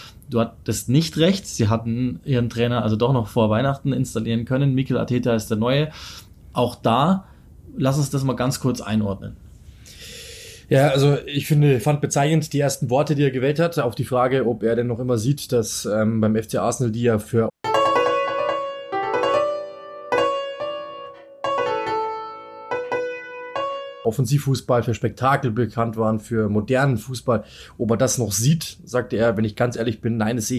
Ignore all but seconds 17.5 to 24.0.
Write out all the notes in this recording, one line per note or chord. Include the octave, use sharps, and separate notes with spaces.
A4
C#5
C#5
B4
C#5
C#5
D5
C#5
G4
A4
B4
C#5
D5
B4
C#5
D5
C#5
B4
A4
A4
B4
B4
C#5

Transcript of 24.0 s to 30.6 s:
Offensivfußball, für Spektakel bekannt waren, für modernen Fußball, ob er das noch sieht, sagte er, wenn ich ganz ehrlich bin, nein, das sehe